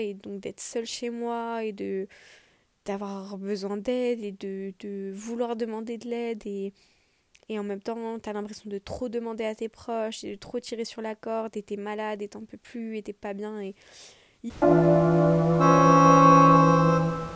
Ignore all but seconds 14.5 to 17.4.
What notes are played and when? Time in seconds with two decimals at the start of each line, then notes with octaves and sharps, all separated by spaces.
14.62 E3 D4 F4 E5
15.60 C#4 C5 E6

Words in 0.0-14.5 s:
et donc d'être seule chez moi et de d'avoir besoin d'aide et de, de, vouloir demander de l'aide et, et en même temps t'as l'impression de trop demander à tes proches de trop tirer sur la corde et t'es malade et t'en peux plus et t'es pas bien et il